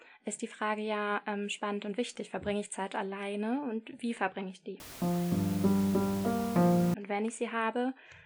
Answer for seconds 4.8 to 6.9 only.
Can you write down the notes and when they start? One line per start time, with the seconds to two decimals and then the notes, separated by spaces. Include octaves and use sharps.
5.02 F3
5.32 G2
5.64 G3
5.95 G3
6.25 A#3
6.56 F3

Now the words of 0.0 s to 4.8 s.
ist die Frage ja ähm, spannend und wichtig. Verbringe ich Zeit alleine und wie verbringe ich die?